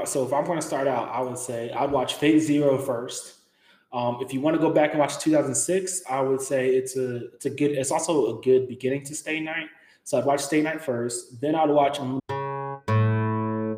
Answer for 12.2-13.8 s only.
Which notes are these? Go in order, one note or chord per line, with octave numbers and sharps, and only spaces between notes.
C#3
A2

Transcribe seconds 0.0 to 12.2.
so if I'm going to start out, I would say I'd watch Fate Zero first. Um, if you want to go back and watch 2006, I would say it's a it's a good. It's also a good beginning to Stay Night. So I'd watch Stay Night first, then I'd watch um,